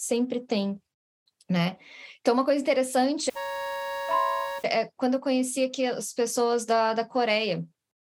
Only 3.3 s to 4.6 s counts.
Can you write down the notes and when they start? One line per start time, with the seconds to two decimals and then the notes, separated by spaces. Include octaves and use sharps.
3.36 C#5 A#5
4.09 E5 B5 C6